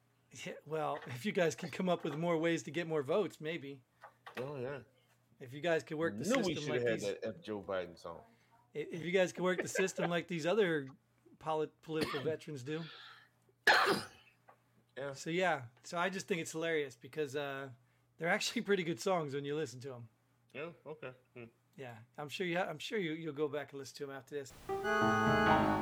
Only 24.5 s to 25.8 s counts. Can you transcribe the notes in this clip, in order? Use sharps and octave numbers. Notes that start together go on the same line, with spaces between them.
G4
A3 G#4 F#6
A2
D#2
G#1 G5 A#5
F#4